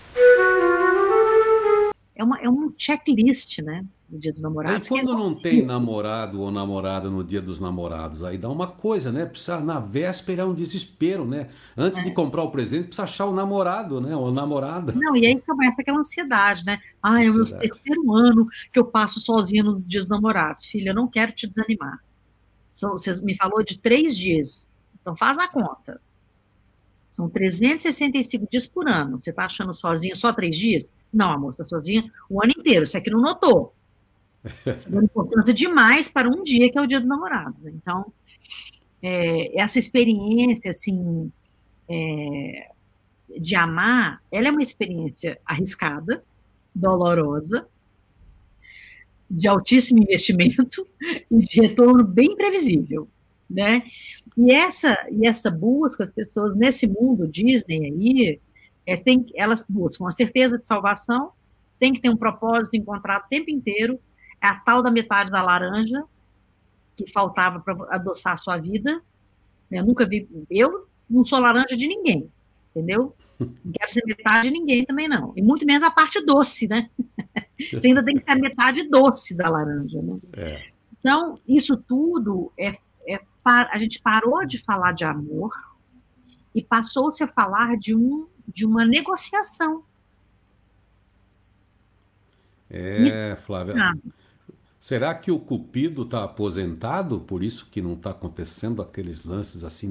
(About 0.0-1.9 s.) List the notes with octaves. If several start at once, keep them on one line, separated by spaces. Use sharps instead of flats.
B4
F#4
F4
F#4
G4
A4
A4
A4
A4
G#4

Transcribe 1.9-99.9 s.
é, uma, é um checklist, né, no dia dos namorados. Aí quando não tem namorado ou namorada no dia dos namorados, aí dá uma coisa, né? Precisa, na véspera é um desespero, né? Antes é. de comprar o presente, precisa achar o namorado, né? Ou a namorada. Não, e aí começa aquela ansiedade, né? Ah, é o meu terceiro ano que eu passo sozinha nos dias dos namorados. Filha, eu não quero te desanimar. Você me falou de três dias. Então faz a conta. São 365 dias por ano. Você está achando sozinha só três dias? Não, amor, você está sozinha o ano inteiro. Você aqui não notou. Dá importância demais para um dia, que é o dia dos namorados. Então, é, essa experiência, assim, é, de amar, ela é uma experiência arriscada, dolorosa, de altíssimo investimento e de retorno bem previsível, né? E essa e essa busca as pessoas nesse mundo Disney aí, é, tem, elas buscam a certeza de salvação, tem que ter um propósito encontrado o tempo inteiro, é a tal da metade da laranja que faltava para adoçar a sua vida. Eu nunca vi, eu não sou laranja de ninguém, entendeu? Não quero ser metade de ninguém também, não. E muito menos a parte doce, né? Você ainda tem que ser a metade doce da laranja, né? É. Então, isso tudo é, é. A gente parou de falar de amor e passou-se a falar de, um, de uma negociação. É, Flávia. Ah. Será que o Cupido está aposentado, por isso que não está acontecendo aqueles lances assim,